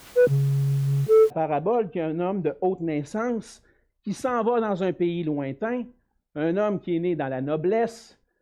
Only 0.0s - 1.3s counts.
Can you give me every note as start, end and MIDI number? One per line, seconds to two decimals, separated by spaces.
0.16 0.25 71
0.29 1.04 49
1.08 1.23 69